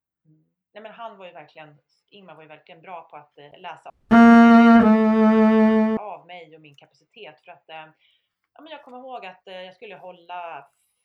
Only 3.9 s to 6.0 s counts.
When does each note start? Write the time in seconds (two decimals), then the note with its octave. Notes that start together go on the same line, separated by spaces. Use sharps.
4.12 A#3
4.83 A3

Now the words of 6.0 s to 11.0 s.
av mig och min kapacitet för att eh, ja, men jag kommer ihåg att eh, jag skulle hålla